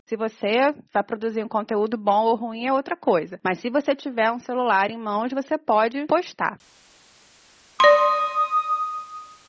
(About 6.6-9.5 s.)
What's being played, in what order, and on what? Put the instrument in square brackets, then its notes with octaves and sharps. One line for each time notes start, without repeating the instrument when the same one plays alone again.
[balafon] D5 C6 [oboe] D#6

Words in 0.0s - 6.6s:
Se você vai produzir um conteúdo bom ou ruim é outra coisa. Mas se você tiver um celular em mãos, você pode postar.